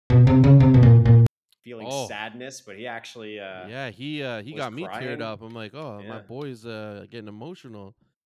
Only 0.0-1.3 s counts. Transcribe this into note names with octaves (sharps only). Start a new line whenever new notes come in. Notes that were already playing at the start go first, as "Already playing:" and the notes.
B2
C3
C#3
C3
B2
A#2
A#2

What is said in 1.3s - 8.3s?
feeling Oh. sadness, but he actually, uh, yeah, he uh he got me crying. teared up. I'm like, oh, my boy's uh getting emotional.